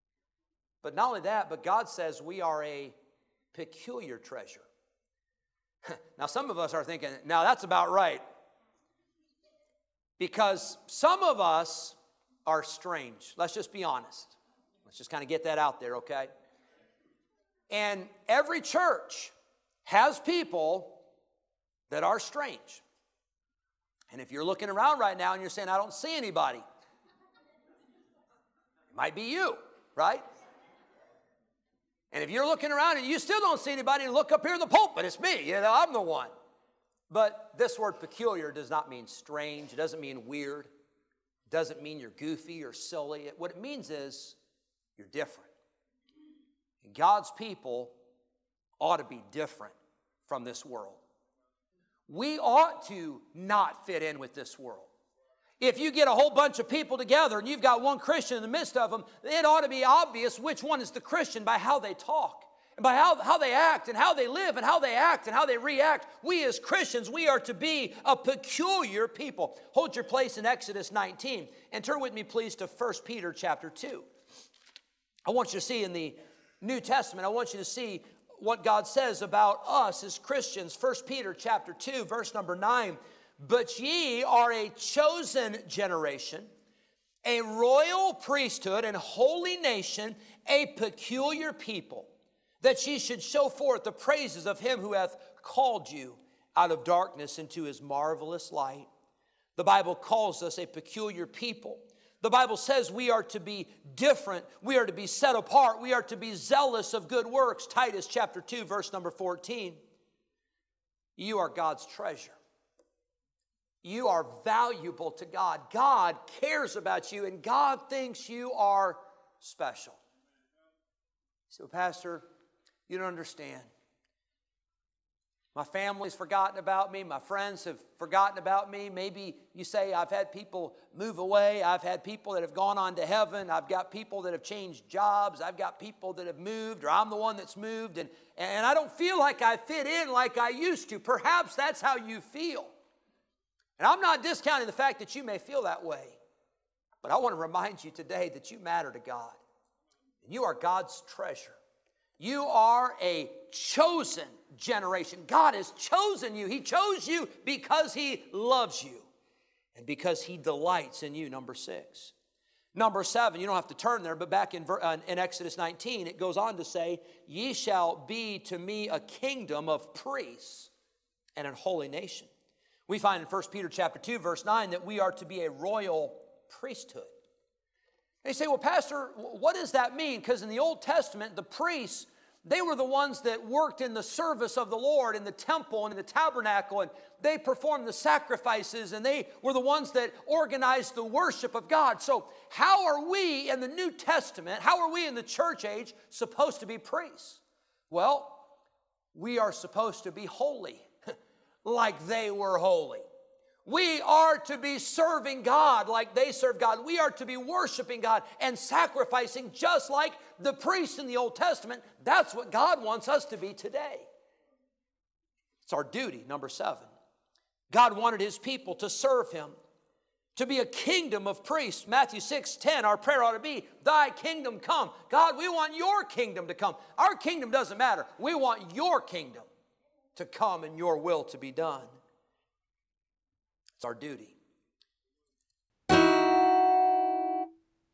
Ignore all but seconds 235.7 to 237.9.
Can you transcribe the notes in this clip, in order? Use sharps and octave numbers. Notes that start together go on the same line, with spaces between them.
D#4 E4 F#4 F#5